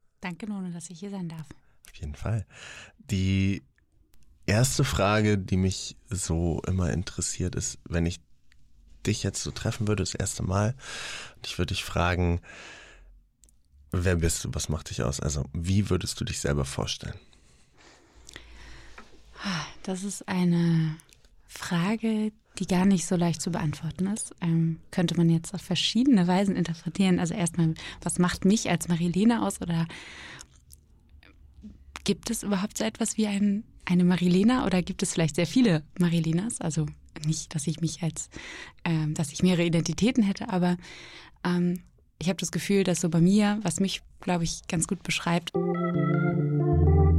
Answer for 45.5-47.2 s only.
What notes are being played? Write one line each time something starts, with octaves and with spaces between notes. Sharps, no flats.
F3 G4
E5
D3 E5
F5
D3
F4
E2
G4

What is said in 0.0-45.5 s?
Danke, Nono, dass ich hier sein darf. Auf jeden Fall. Die erste Frage, die mich so immer interessiert, ist, wenn ich dich jetzt so treffen würde, das erste Mal, und ich würde dich fragen, wer bist du, was macht dich aus? Also, wie würdest du dich selber vorstellen? Das ist eine Frage, die gar nicht so leicht zu beantworten ist. Ähm, könnte man jetzt auf verschiedene Weisen interpretieren. Also erstmal, was macht mich als Marilena aus oder Gibt es überhaupt so etwas wie ein, eine Marilena oder gibt es vielleicht sehr viele Marilenas? Also nicht, dass ich mich als, ähm, dass ich mehrere Identitäten hätte, aber ähm, ich habe das Gefühl, dass so bei mir, was mich, glaube ich, ganz gut beschreibt,